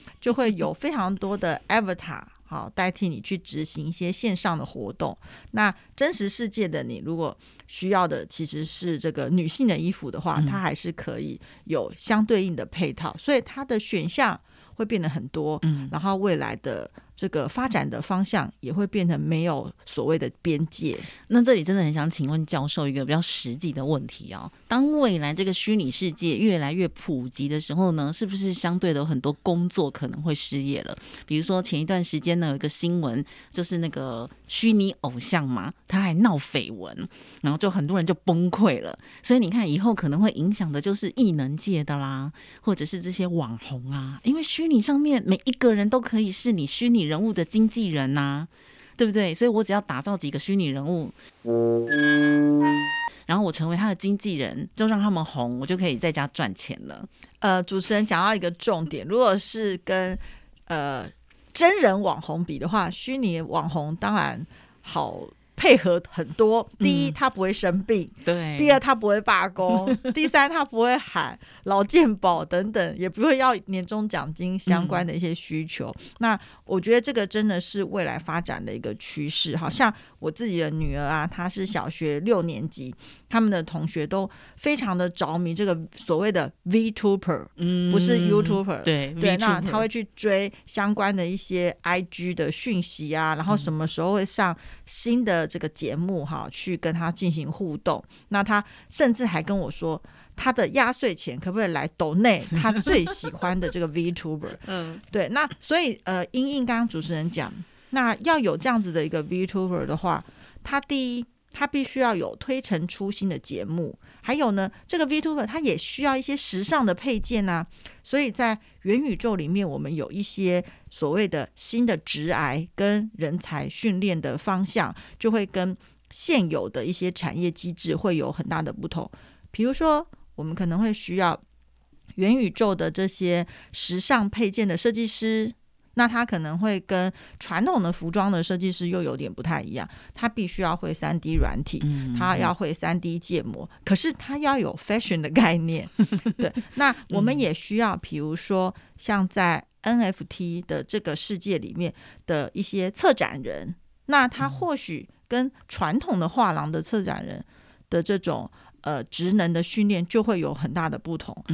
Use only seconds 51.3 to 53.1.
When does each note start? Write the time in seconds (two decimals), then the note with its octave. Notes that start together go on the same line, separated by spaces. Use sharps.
51.46 A#2
51.90 D3 G#6
52.62 A#5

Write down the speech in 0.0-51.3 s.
就会有非常多的 avatar。好，代替你去执行一些线上的活动。那真实世界的你，如果需要的其实是这个女性的衣服的话，嗯、它还是可以有相对应的配套，所以它的选项会变得很多。嗯，然后未来的。这个发展的方向也会变成没有所谓的边界。那这里真的很想请问教授一个比较实际的问题、哦：当未来这个虚拟世界越来越普及的时候呢，是不是相对的很多工作可能会失业了？比如说前一段时间呢，有一个新闻，就是那个虚拟偶像嘛，他还闹绯闻，然后就很多人就崩溃了。所以你看，以后可能会影响的就是艺能界的啦，或者是这些网红啊，因为虚拟上面每一个人都可以是你虚拟人物的经纪人呐、对不对？所以我只要打造几个虚拟人物，